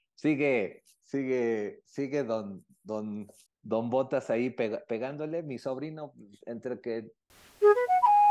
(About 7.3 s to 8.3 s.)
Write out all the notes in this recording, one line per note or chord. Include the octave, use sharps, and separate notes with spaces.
G#4
B4
F#5
B5
G#5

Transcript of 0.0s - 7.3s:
sigue, sigue, sigue don, don, don Botas ahí pegándole, mi sobrino, entre que